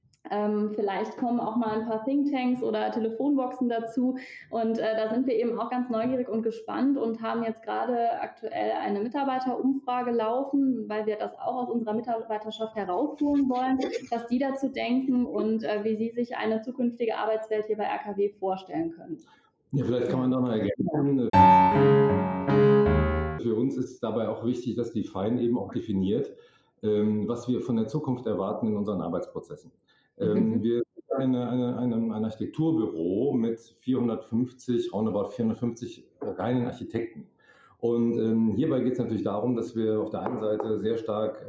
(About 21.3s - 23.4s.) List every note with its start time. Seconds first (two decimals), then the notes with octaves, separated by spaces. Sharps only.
21.33 F#2 A5
21.71 C#3 G#3
22.09 F#2
22.48 C#3 G#3
22.86 D#2